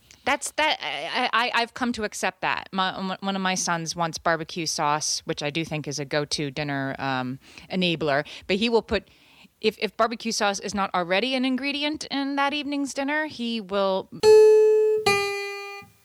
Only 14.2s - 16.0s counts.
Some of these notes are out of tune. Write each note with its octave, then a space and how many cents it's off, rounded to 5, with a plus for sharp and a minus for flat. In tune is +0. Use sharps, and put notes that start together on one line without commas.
A4 -35
G4 +40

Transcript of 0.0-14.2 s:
That's that. I, I I've come to accept that. My, one of my sons wants barbecue sauce, which I do think is a go-to dinner um, enabler. But he will put if if barbecue sauce is not already an ingredient in that evening's dinner, he will